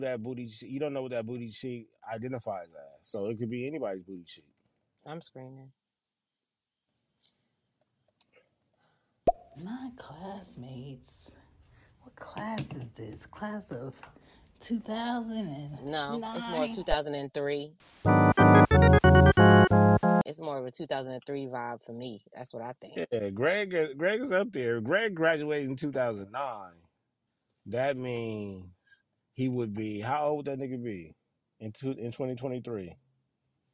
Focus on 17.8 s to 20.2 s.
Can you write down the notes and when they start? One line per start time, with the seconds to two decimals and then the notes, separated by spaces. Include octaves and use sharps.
18.05 G#2 D#3 F#3 B3 D4
18.37 G#2 D#3 F#3 B3 D4 G4
18.55 G#4
18.71 E2 C#3 F#3 A4
18.82 A#4
18.93 G#4
19.04 E2 C#3 F#3 F#4
19.15 F#4
19.26 G4
19.37 G#2 F3 G#3 F#4
19.70 G#2 F3 G#3
20.03 F3 G#3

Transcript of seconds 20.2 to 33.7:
It's more of a 2003 vibe for me. That's what I think. Yeah, Greg. Greg is up there. Greg graduated in two thousand nine. That means he would be how old would that nigga be in two, in twenty twenty three?